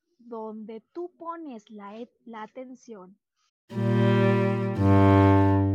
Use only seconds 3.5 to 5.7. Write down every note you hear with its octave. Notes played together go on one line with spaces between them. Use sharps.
A#2 G3
G2